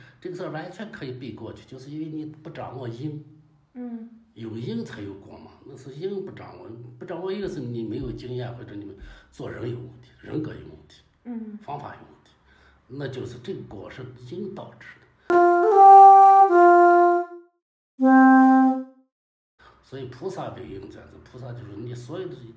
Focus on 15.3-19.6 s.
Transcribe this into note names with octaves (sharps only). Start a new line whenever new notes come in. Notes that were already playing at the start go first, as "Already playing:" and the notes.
Already playing: F4
A4
G4
F4
C4